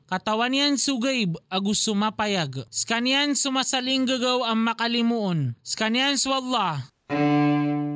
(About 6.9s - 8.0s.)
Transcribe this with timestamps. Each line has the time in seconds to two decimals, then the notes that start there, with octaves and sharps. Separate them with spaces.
7.09 D3